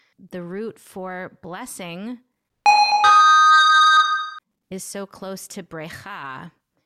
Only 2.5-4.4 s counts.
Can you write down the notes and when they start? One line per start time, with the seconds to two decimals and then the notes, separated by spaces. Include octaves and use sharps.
2.66 G#5
3.04 D#6 G6